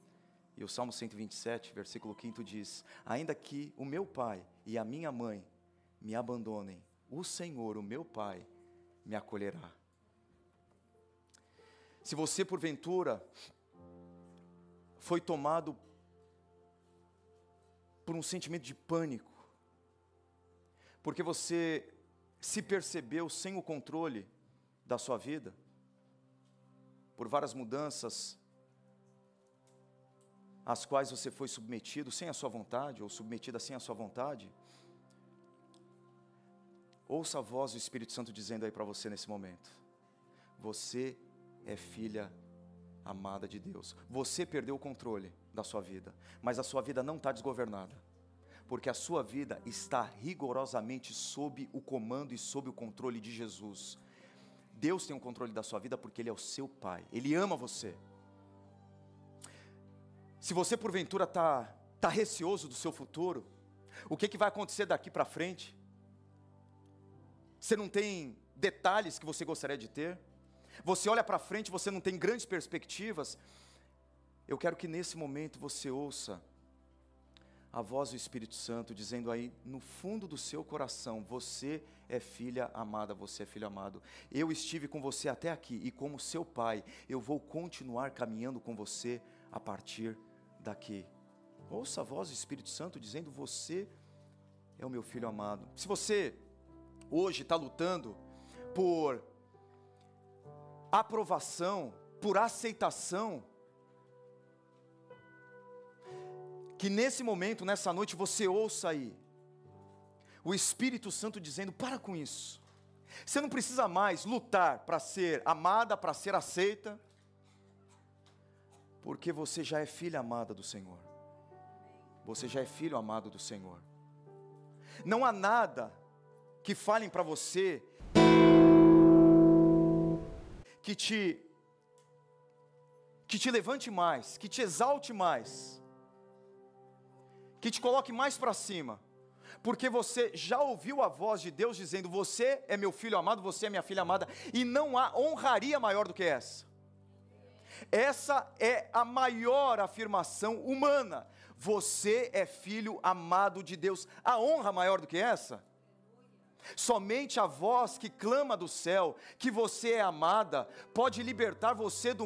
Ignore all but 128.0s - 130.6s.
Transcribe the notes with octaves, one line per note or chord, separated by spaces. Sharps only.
E3 A3 E4 F#4 C5